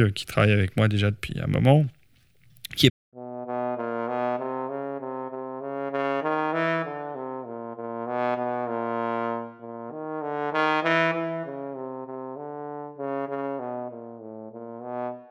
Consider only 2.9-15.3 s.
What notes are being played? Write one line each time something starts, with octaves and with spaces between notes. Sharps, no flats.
B2
B2
A#2
B2
C3
C#3
C3
C3
C#3
C#3
D#3
E3
D3
C3
A#2
A#2
B2
B2
A#2
A#2
D#3
D3
D#3
E3
E3
C#3
C3
C3
D3
C#3
C#3
B2
A#2
A2
A#2
B2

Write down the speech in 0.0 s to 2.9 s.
euh, qui travaille avec moi déjà depuis un moment, qui est